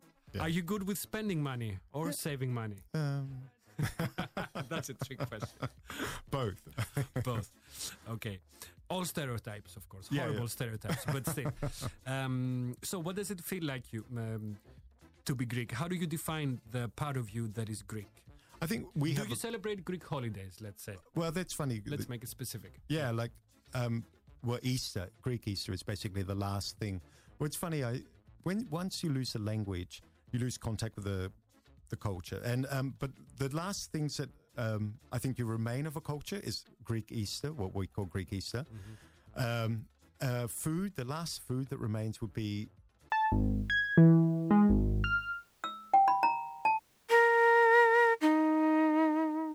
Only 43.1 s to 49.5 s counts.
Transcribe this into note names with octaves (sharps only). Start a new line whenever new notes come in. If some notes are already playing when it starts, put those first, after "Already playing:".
A5
G#1
G#6
E3
G#3
G#1
F6
E6
G5
B5
A#5
A5
A#4
D#4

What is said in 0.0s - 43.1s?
yeah. Are you good with spending money or saving money? Um, That's a trick question. both. Both. Okay. All stereotypes, of course. Yeah, Horrible yeah. stereotypes, but still. Um, so, what does it feel like you um, to be Greek? How do you define the part of you that is Greek? I think we Do have. you a- celebrate Greek holidays? Let's say. well, that's funny. Let's make it specific. Yeah, like um, well, Easter, Greek Easter is basically the last thing. Well, it's funny. I when once you lose the language, you lose contact with the the culture. And um, but the last things that um, I think you remain of a culture is Greek Easter, what we call Greek Easter. Um, uh, food. The last food that remains would be